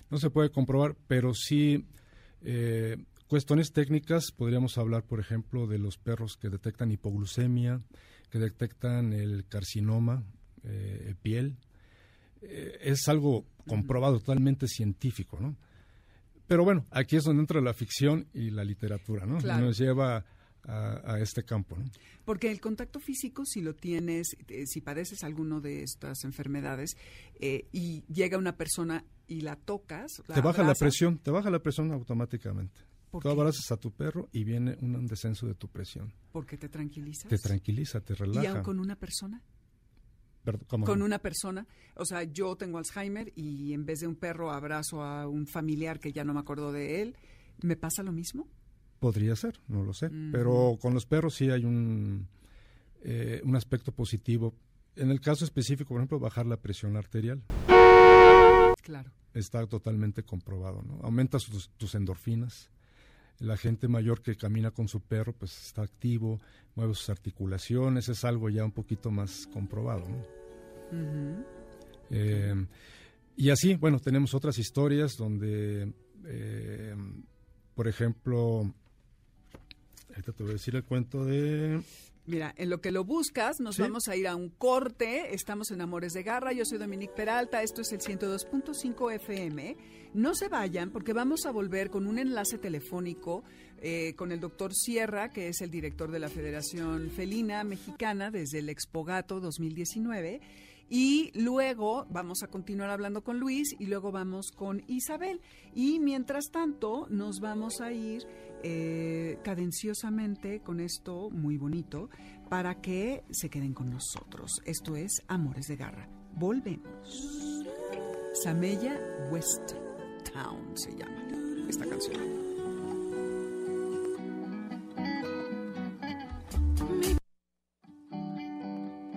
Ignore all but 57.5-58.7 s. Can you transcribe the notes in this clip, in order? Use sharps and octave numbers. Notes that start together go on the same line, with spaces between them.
F#4 A#4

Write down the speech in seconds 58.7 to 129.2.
Claro. Está totalmente comprobado, ¿no? Aumentas tus endorfinas la gente mayor que camina con su perro pues está activo, mueve sus articulaciones, es algo ya un poquito más comprobado. Eh, y así, bueno, tenemos otras historias donde, eh, por ejemplo, ahorita te voy a decir el cuento de... Mira, en lo que lo buscas, nos vamos a ir a un corte. Estamos en Amores de Garra. Yo soy Dominique Peralta. Esto es el 102.5 FM. No se vayan porque vamos a volver con un enlace telefónico eh, con el doctor Sierra, que es el director de la Federación Felina Mexicana desde el Expogato 2019 y luego vamos a continuar hablando con Luis y luego vamos con Isabel. Y mientras tanto nos vamos a ir eh, cadenciosamente con esto muy bonito para que se queden con nosotros. Esto es Amores de Garra. Volvemos. Samella West Town se llama esta canción.